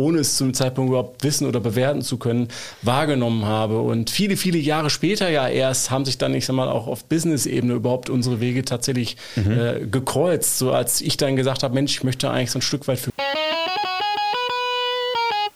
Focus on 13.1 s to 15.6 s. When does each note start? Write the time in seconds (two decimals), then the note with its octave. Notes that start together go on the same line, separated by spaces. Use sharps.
13.19 C#4
13.35 D#4
13.51 E4
13.68 F#4
13.77 G#4
13.85 F#4
14.01 G#4
14.17 G#4
14.34 B4
14.50 B4
15.15 A#4
15.31 G#4